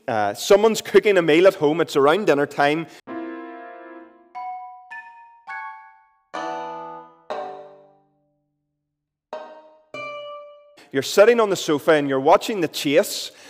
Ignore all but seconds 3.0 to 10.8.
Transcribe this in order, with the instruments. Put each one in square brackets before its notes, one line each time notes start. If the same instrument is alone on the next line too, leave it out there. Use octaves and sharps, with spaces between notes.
[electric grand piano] A#3 C4 E4 F4
[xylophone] F#5 B5
A#5 A6 D#7
G5 A5 C#6 F#6 G#6 C#7
[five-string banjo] E3 B3 D4
[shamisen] D3 G3
D#4
[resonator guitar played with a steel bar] D5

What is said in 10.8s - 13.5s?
You're sitting on the sofa and you're watching the chase